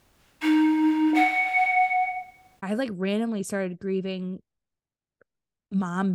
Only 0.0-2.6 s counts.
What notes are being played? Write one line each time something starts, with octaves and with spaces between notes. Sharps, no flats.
D#4
F#5